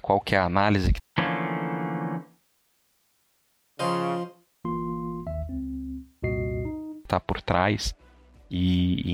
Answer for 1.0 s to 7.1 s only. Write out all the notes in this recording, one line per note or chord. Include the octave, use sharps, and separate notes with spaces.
D3 E3 F3 A3 A#3 C#4
C#3 F3 F4 C5 D#5 C6
G1 E3 A#3 F4 C6
G#1 D#2 D#3 E5
C#2 C4
C2 F2 A#2 F#4 D#5 C7
D#4